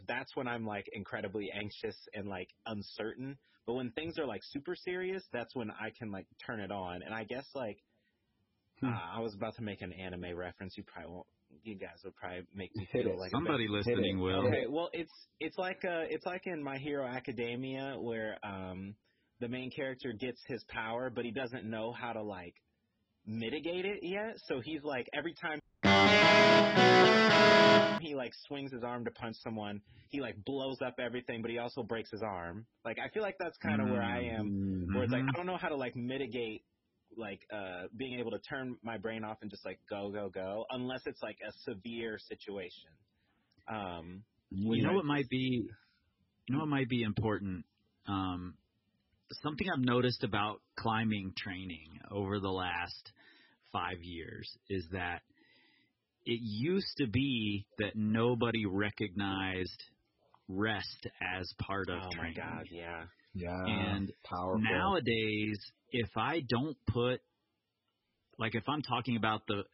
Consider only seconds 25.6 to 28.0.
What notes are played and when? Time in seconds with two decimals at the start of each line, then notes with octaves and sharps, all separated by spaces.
25.85 G2 D4
26.06 G#3
26.22 G#3 E4
26.77 F#3 B3
27.04 A3
27.30 G#3 E4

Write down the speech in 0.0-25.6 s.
that's when i'm like incredibly anxious and like uncertain. But when things are like super serious that's when i can like turn it on. And i guess like hmm. uh, i was about to make an anime reference. You probably won't you guys would probably make me feel like somebody listening will. Okay well it's it's like uh it's like in my hero academia where um the main character gets his power but he doesn't know how to like mitigate it yet. So he's like every time